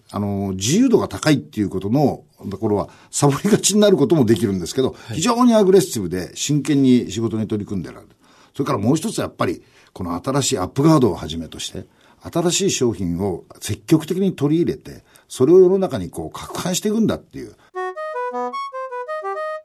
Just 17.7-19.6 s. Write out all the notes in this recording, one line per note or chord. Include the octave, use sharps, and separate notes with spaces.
F#4
D#5
B4
B3
C#6
C5
B4
D#5
G4
D#5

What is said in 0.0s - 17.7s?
あの、自由度が高いっていうことのところは、サボりがちになることもできるんですけど、非常にアグレッシブで真剣に仕事に取り組んでられる。それからもう一つやっぱり、この新しいアップガードをはじめとして、新しい商品を積極的に取り入れて、それを世の中にこう、拡販していくんだっていう、